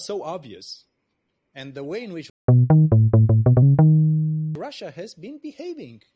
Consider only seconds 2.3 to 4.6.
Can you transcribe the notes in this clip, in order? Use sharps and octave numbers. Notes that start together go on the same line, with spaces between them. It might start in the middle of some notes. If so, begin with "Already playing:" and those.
B2
D#3
A2
A2
A2
B2
B2
C#3
D#3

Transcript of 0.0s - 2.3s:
so obvious. And the way in which